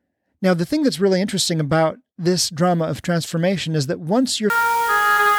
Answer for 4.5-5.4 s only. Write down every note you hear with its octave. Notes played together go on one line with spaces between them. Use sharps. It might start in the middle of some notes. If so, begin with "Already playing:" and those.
Already playing: A#4
G#4
G#4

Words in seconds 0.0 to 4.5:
Now, the thing that's really interesting about this drama of transformation is that once you're